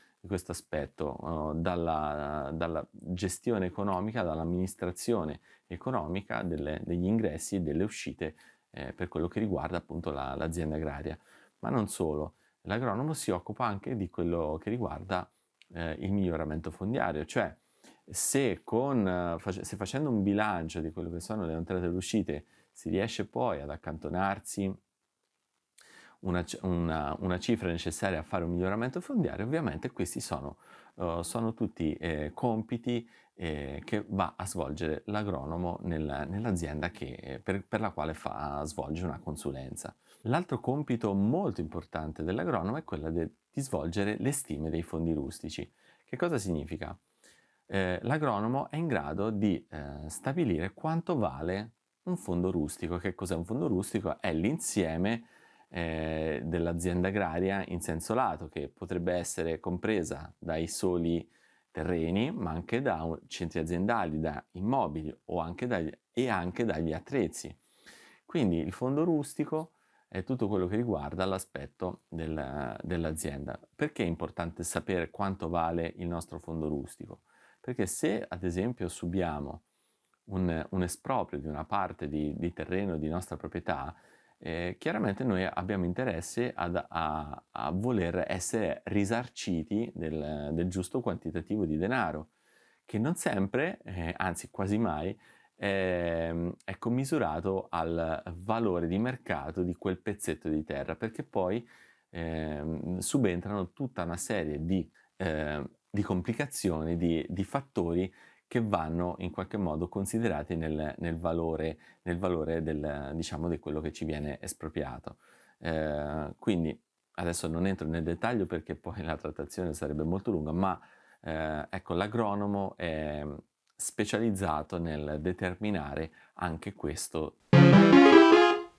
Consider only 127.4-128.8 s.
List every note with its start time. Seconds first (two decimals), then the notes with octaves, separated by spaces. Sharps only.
127.53 C#3 F3
127.73 E3 G3
127.92 C#4 F4
128.06 G#4
128.12 E4 G4
128.32 F4 G#4